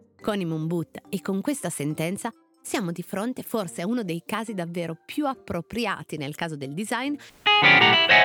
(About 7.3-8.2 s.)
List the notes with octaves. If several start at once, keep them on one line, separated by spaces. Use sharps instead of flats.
G#4
D3 F3 B3 C#4 D4 G4
B1 A2 G4 F#5 A#5
E4
C5 C#5 D#5 E5 F#5 G#5